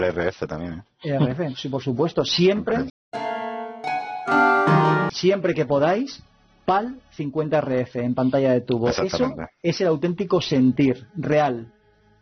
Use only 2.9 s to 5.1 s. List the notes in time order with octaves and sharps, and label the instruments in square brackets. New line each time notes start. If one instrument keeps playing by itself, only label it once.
[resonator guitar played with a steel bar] A3 A#3 F5
F#5 G#5
[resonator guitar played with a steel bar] B3 D4 [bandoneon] G4 [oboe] F5
[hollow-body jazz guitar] D#3 F#3 [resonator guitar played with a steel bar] A#3 F4 A4 [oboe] A#4
[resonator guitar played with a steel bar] D5 G#5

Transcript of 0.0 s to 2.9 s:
el RF también. ¿eh? El RF, sí, por supuesto. Siempre,